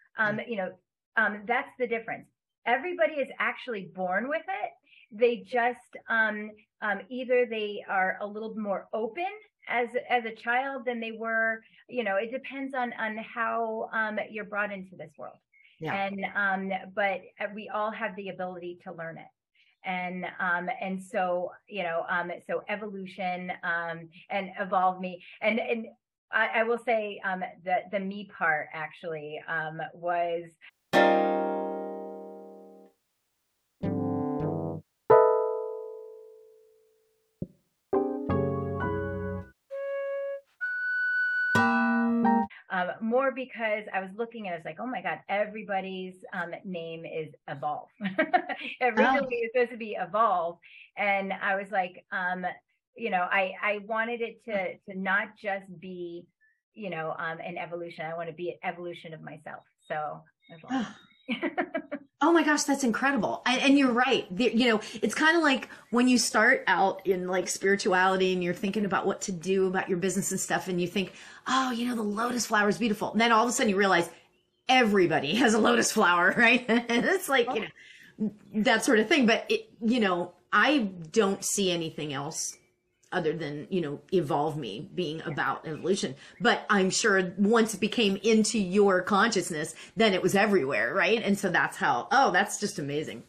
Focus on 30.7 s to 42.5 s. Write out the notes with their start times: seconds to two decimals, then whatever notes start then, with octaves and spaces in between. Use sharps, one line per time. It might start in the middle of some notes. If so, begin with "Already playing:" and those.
30.93 G3 C#4 D#4 F4 A#4 C5
33.83 G#2 D3 F3 G3 C4
34.40 E2 G2 D#3
35.10 A4 B4 D#5 E5
37.93 C4 D4 G4 G#4 C5 G5
38.29 F#2 C#3 A3 G4 G#4 C#5
38.80 C2 B5 F#6
39.71 C#5
40.61 F#6
41.55 A#3 E5 G5 B5
42.23 G#3 G5 A#5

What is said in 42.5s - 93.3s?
um, more because I was looking and I was like, oh my god, everybody's um, name is Evolve. Originally, oh. it's supposed to be Evolve, and I was like, um, you know, I I wanted it to to not just be you know, um, an evolution. I want to be an evolution of myself. So oh my gosh, that's incredible. And, and you're right. The, you know, it's kind of like when you start out in like spirituality and you're thinking about what to do about your business and stuff and you think, oh, you know, the lotus flower is beautiful. And then all of a sudden you realize everybody has a lotus flower, right? and it's like, oh. you know, that sort of thing. But it, you know, I don't see anything else other than, you know, evolve me being about evolution. But I'm sure once it became into your consciousness, then it was everywhere, right? And so that's how, oh, that's just amazing.